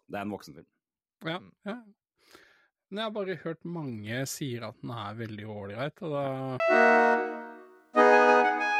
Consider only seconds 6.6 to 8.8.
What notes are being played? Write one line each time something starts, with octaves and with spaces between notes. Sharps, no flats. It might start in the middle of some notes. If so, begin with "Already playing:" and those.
Already playing: E5
A#3 D#4 F#4
B3 D#4 G#4 D#5
G#5
G#5
F#5
G#5